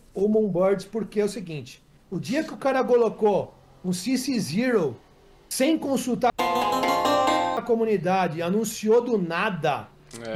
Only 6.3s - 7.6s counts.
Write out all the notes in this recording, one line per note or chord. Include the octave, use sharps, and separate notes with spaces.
F3 B3
B3
G#3
C4
F3
C#4
C4 D4
F3 D#4